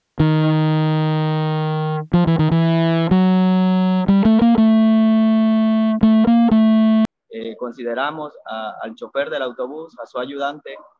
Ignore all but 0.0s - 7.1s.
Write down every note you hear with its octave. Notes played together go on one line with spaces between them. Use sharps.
D#3
F3
E3
D#3
E3
F#3
G3
A3
A#3
A3
A3
A#3
A3